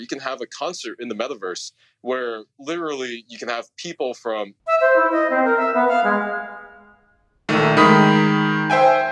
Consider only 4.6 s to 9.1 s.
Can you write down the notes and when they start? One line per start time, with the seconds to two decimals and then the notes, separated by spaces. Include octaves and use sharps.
4.67 E5
4.81 C5
4.96 E4
5.12 D#5
5.30 C4
5.45 A#4
5.57 E5
5.74 B3
5.88 F5
6.04 G#3
7.49 A#1 D#3 A3
7.77 D#3 G#3 B5 D#6 B6
8.70 C5 E5 G5 G#5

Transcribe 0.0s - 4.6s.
You can have a concert in the metaverse where literally you can have people from